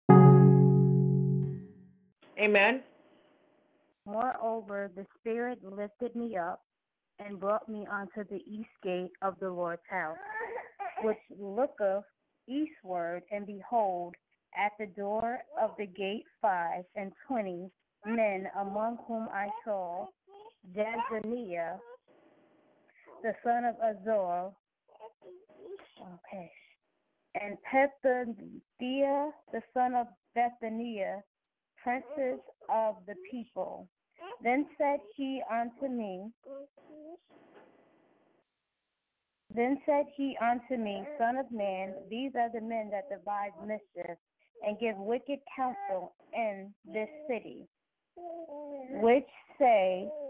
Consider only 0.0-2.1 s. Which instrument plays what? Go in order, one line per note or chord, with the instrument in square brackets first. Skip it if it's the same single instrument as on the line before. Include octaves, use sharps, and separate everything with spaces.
[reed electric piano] C#3 F#3 F#4 G#4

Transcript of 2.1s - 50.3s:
Amen. Moreover, the Spirit lifted me up and brought me unto the east gate of the Lord's house, which looketh eastward, and behold, at the door of the gate five and twenty men, among whom I saw Jaazaniah, the son of Azur. Okay. and Pethahiah, the son of Bethaniah, princes of the people. Then said he unto me, Then said he unto me, Son of man, these are the men that devise mischief and give wicked counsel in this city, which say,